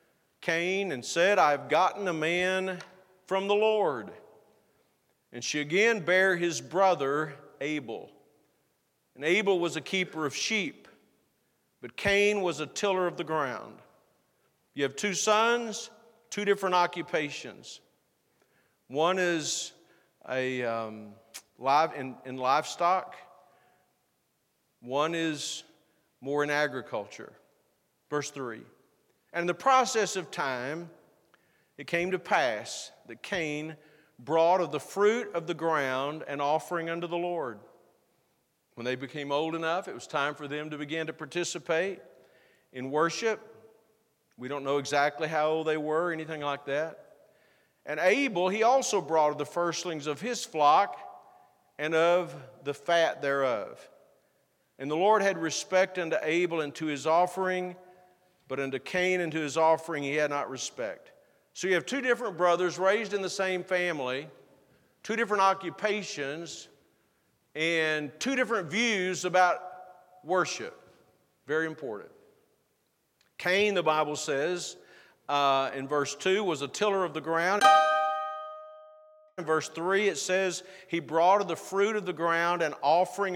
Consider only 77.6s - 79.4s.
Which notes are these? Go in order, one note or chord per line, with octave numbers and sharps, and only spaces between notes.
D#5 G5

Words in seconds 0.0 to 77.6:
Cain, and said, I've gotten a man from the Lord. And she again bare his brother Abel. And Abel was a keeper of sheep, but Cain was a tiller of the ground. You have two sons, two different occupations. One is a um, live in, in livestock. One is more in agriculture. Verse 3. And in the process of time, it came to pass that Cain brought of the fruit of the ground an offering unto the Lord. When they became old enough, it was time for them to begin to participate in worship. We don't know exactly how old they were, anything like that. And Abel, he also brought of the firstlings of his flock and of the fat thereof. And the Lord had respect unto Abel and to his offering, but unto Cain and to his offering he had not respect. So you have two different brothers raised in the same family, two different occupations, and two different views about worship. Very important. Cain, the Bible says, uh, in verse 2 was a tiller of the ground.